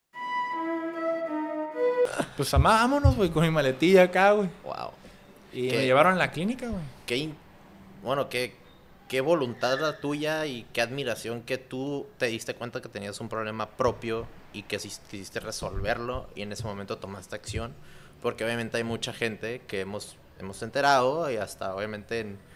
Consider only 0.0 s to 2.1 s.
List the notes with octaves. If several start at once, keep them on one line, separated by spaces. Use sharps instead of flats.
B5
E4
E5
D#4
B4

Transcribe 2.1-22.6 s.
Pues vámonos, güey, con mi maletilla acá, güey. Wow. Y ¿Qué? me llevaron a la clínica, güey. Qué, in- bueno, qué, qué voluntad la tuya y qué admiración que tú te diste cuenta que tenías un problema propio y que quisiste resolverlo y en ese momento tomaste acción. Porque obviamente hay mucha gente que hemos, hemos enterado y hasta obviamente en-